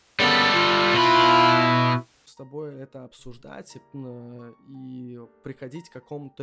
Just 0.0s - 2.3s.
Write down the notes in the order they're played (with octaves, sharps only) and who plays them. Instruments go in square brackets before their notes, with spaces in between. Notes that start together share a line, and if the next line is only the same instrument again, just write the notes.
[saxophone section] C#3 A#3 B3 [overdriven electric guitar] G3 A4
[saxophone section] F4
[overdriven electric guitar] B2 B5 [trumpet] E4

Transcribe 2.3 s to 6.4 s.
с тобой это обсуждать и, э, и приходить к какому-то